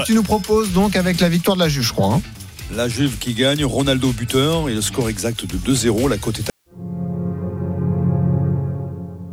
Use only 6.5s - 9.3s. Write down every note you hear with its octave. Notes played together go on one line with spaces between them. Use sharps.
F#2 A2 C#3 F3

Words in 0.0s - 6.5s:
tu nous proposes donc avec la victoire de la Juve, je crois. hein. La Juve qui gagne, Ronaldo buteur et le score exact de 2-0, la cote est